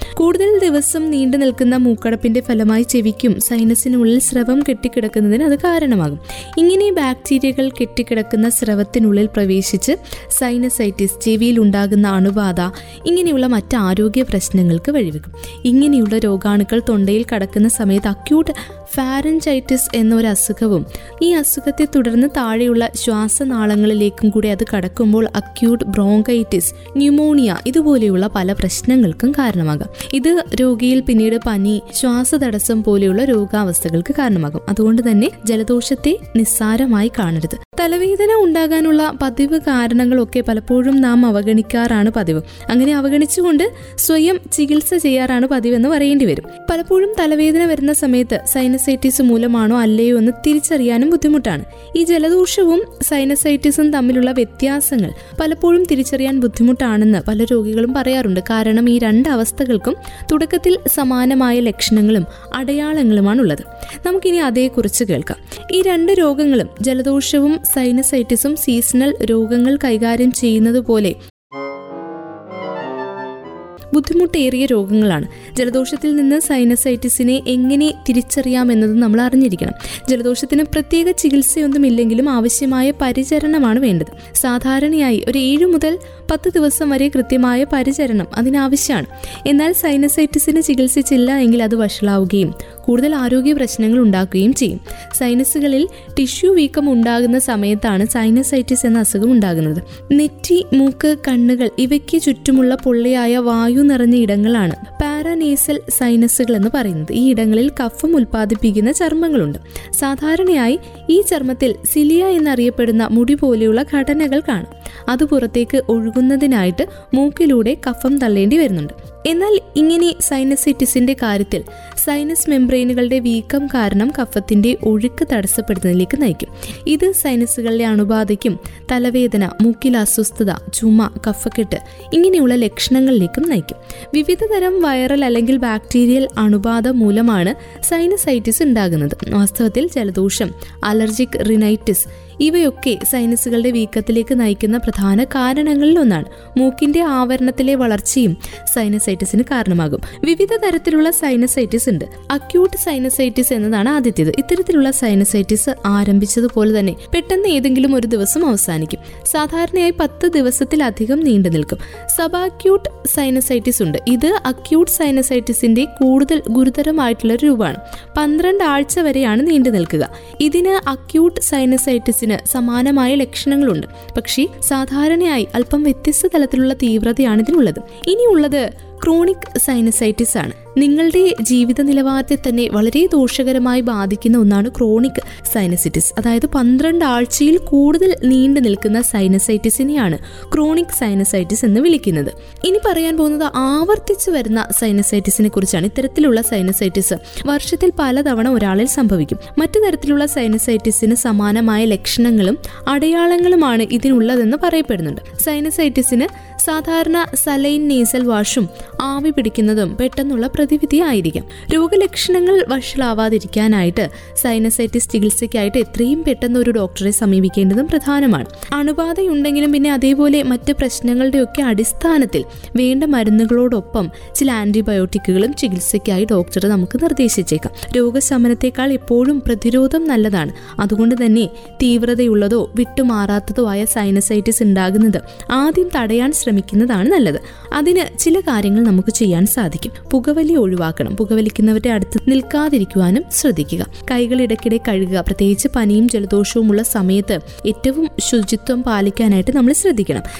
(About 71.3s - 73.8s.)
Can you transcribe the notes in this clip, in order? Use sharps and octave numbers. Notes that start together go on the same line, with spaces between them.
C#3 C6
F#2
E3
D#3
G#2
F#3
C6
D#3 B5
A5
C3 A#5
G3 A5
C3 A5
E2
B5
F3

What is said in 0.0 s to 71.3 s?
കൂടുതൽ ദിവസം നീണ്ടു നിൽക്കുന്ന മൂക്കടപ്പിന്റെ ഫലമായി ചെവിക്കും സൈനസിനുള്ളിൽ സ്രവം കെട്ടിക്കിടക്കുന്നതിന് അത് കാരണമാകും. ഇങ്ങനെ ബാക്ടീരിയകൾ കെട്ടിക്കിടക്കുന്ന സ്രവത്തിനുള്ളിൽ പ്രവേശിച്ച് സൈനസൈറ്റിസ് ചെവിയിൽ ഉണ്ടാകുന്ന അണുബാധ ഇങ്ങനെയുള്ള മറ്റ് ആരോഗ്യ പ്രശ്നങ്ങൾക്ക് വഴിവെക്കും. ഇങ്ങനെയുള്ള രോഗാണുക്കൾ തൊണ്ടയിൽ കടക്കുന്ന സമയത്ത് അക്യൂട്ട് ഫാരൻചൈറ്റിസ് എന്നൊരു അസുഖവും ഈ അസുഖത്തെ തുടർന്ന് താഴെയുള്ള ശ്വാസനാളങ്ങളിലേക്കും കൂടി അത് കടക്കുമ്പോൾ അക്യൂട്ട് ബ്രോങ്കൈറ്റിസ് ന്യൂമോണിയ ഇതുപോലെയുള്ള പല പ്രശ്നങ്ങൾക്കും കാരണമാകാം. ഇത് രോഗിയിൽ പിന്നീട് പനി ശ്വാസതടസ്സം പോലെയുള്ള രോഗാവസ്ഥകൾക്ക് കാരണമാകും. അതുകൊണ്ട് തന്നെ ജലദോഷത്തെ നിസ്സാരമായി കാണരുത്. തലവേദന ഉണ്ടാകാനുള്ള പതിവ് കാരണങ്ങളൊക്കെ പലപ്പോഴും നാം അവഗണിക്കാറാണ് പതിവ്. അങ്ങനെ അവഗണിച്ചുകൊണ്ട് സ്വയം ചികിത്സ ചെയ്യാറാണ് പതിവെന്ന് പറയേണ്ടി വരും. പലപ്പോഴും തലവേദന വരുന്ന സമയത്ത് സൈനസൈറ്റിസ് മൂലമാണോ അല്ലയോ എന്ന് തിരിച്ചറിയാനും ബുദ്ധിമുട്ടാണ്. ഈ ജലദോഷവും സൈനസൈറ്റിസും തമ്മിലുള്ള വ്യത്യാസങ്ങൾ പലപ്പോഴും തിരിച്ചറിയാൻ ബുദ്ധിമുട്ടാണെന്ന് പല രോഗികളും പറയാറുണ്ട്. കാരണം ഈ രണ്ട് അവസ്ഥകൾക്കും തുടക്കത്തിൽ സമാനമായ ലക്ഷണങ്ങളും അടയാളങ്ങളുമാണുള്ളത്. നമുക്കിനി അതേക്കുറിച്ച് കേൾക്കാം. ഈ രണ്ട് രോഗങ്ങളും ജലദോഷവും സൈനസൈറ്റിസും സീസണൽ രോഗങ്ങൾ കൈകാര്യം ചെയ്യുന്നത് പോലെ